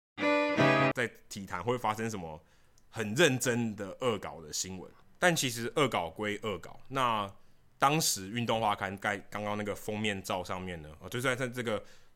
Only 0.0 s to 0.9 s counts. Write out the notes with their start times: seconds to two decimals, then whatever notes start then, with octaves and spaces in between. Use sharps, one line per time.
0.17 D4 B4
0.56 C#3 A3 D#4 G4 B4 E5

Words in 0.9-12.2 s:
在体坛会发生什么很认真的恶搞的新闻？但其实恶搞归恶搞，那当时运动画刊盖刚刚那个封面照上面呢，哦，就在在这个